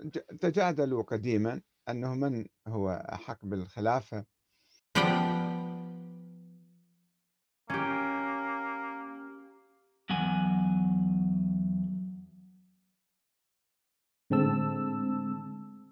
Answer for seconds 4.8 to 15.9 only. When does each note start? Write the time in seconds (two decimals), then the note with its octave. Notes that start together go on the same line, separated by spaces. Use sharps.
4.95 F3 B3 G4 D5 F#5 G5
7.70 A#3 C#4 G4
10.10 E2 F#3 F#5 G#5
14.30 A2 D3 G#3 C4 A5 E6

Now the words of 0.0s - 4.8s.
تجادلوا قديما أنه من هو أحق بالخلافة؟